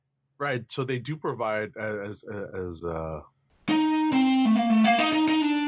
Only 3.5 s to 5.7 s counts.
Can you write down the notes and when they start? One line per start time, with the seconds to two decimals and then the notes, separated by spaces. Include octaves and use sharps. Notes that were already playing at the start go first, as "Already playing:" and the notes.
3.69 D#4
4.12 C4
4.45 A3
4.55 A#3
4.69 A3
4.84 A#3
4.99 D#4
5.13 D#4
5.28 D#4
5.42 D4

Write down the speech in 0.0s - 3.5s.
right. So they do provide as as uh,